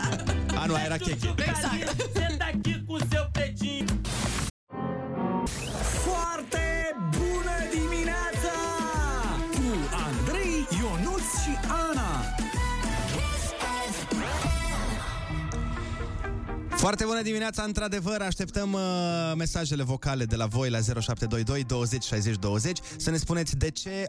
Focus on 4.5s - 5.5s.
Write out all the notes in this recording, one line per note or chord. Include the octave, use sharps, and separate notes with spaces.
F1 C#3 C4
A#1 A#2 F#3 A#3 B3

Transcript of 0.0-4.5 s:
A, nu, aia era cheche. Exact. Senta aqui com seu pretinho.